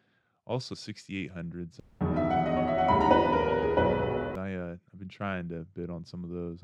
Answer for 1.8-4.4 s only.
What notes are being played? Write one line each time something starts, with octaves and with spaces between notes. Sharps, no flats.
E1 E2 D#3
E5
F#5
D#5
C#5
E5
F#5
D#2 D#3 G#3 B5
A#5
B4
A#4
A#4
G#4
B1 B2 G#3 B4